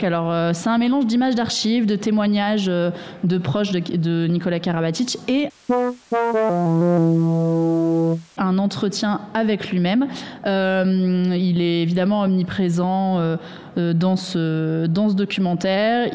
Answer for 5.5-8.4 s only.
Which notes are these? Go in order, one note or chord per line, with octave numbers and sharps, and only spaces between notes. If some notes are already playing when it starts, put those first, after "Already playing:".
B3
A#3
A3
F3
E3
F3
E3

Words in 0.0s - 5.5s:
Alors, c'est un mélange d'images d'archives, de témoignages de proches de, de Nicolas Karabatic et